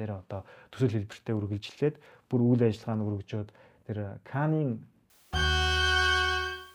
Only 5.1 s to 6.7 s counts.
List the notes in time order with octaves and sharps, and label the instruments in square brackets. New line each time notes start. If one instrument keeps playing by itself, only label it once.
[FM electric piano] D#2 F#5 [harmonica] F#4 [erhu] G6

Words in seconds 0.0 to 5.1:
дээр одоо төсөл хэлбэртэй үргэлжлээд бүр үйл ажиллагааг өргөжөөд тэр Канийн